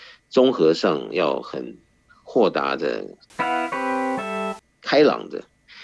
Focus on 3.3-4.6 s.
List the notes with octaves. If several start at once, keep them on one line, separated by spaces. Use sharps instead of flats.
B3 E4 B4 F5 F#5
C4 G4 B4 C#5
G3 A4 E5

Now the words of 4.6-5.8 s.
开朗的、